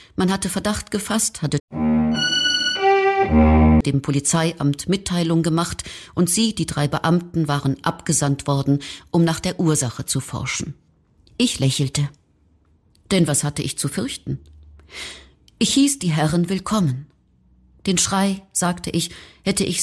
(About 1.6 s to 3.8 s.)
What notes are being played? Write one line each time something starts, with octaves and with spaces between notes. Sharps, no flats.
D#2
F#6
G4
D#2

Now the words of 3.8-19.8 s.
dem Polizeiamt Mitteilung gemacht, und sie, die drei Beamten, waren abgesandt worden, um nach der Ursache zu forschen. Ich lächelte. Denn was hatte ich zu fürchten? Ich hieß die Herren willkommen. Den Schrei, sagte ich, hätte ich